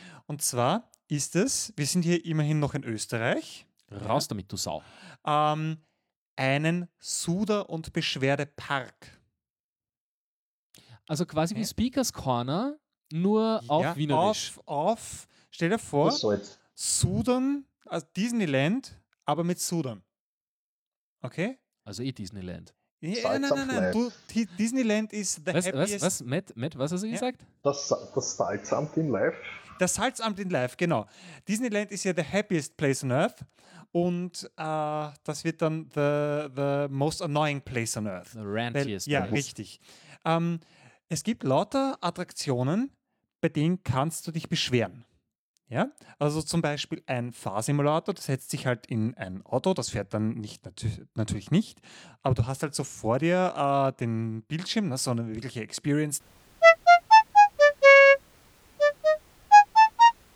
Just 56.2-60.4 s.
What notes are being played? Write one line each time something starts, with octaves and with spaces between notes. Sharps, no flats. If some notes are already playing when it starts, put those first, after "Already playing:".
E5
F5
A5
G#5
D5
C#5
D5
D#5
G#5
A5
A#5